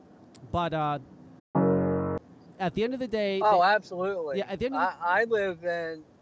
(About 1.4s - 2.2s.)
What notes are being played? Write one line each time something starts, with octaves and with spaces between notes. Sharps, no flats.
F#1 F#2 C#3